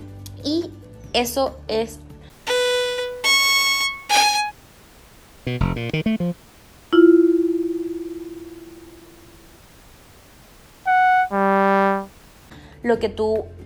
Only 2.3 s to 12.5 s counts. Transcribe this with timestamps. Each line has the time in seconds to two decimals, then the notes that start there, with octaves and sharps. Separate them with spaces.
2.47 B4
3.24 C#6
4.10 G#5
5.47 B2
5.60 F1
5.76 A#2
5.93 D#3
6.06 A3
6.20 F3
6.93 E4 F4
10.87 F#5
11.32 G3